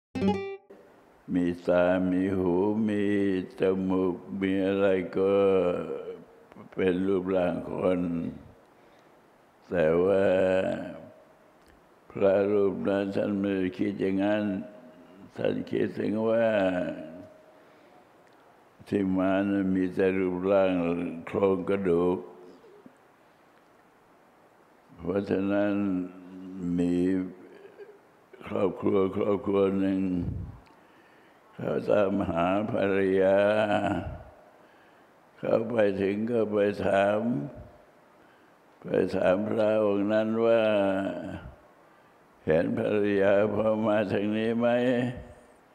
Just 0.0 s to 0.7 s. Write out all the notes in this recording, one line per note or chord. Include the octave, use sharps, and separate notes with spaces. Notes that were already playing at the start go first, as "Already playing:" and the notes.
C4
G3
G#4
G4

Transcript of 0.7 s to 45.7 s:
มีตา มีหูมีจมูก มีอะไรก็เป็นรูปร่างคนแต่ว่าพระรูปนั้นท่านไม่คิดอย่างนั้นท่านคิดถึงว่าที่มานั้นมีแต่รูปร่างโครงกระดูกเพราะฉะนั้นมีรอบครัวครอบครัวหนึ่งเขาตามหาภรรยาเขาไปถึงก็ไปถามไปถามพระองค์นั้นว่าเห็นภรรยาพอมาทางนี้ไหม